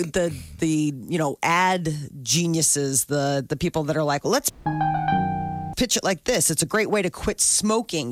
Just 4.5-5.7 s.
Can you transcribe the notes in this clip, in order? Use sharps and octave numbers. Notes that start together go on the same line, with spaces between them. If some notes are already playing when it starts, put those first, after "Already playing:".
D#3 G#5
G5
F#5
F#2 G5